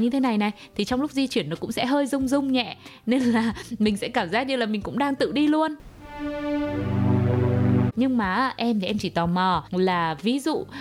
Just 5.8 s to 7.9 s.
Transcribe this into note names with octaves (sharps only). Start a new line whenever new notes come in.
D4
G2 B2